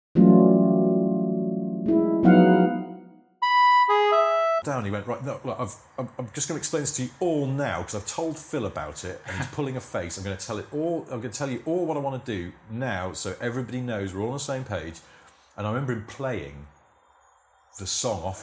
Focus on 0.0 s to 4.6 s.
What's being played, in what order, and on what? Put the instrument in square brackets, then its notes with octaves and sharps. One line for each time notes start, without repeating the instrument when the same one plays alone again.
[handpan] E3 F#3 G3 A3 C#4 F4
G#3 E4
F3 F#3 B3 D#4 F5 F#5
[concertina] B5
G#4
E5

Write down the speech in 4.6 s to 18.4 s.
down. And he went, right, no, look, I've, I'm, I'm just going to explain this to you all now because I've told Phil about it and he's pulling a face. I'm going to tell it all. I'm going to tell you all what I want to do now so everybody knows we're all on the same page. And I remember him playing the song off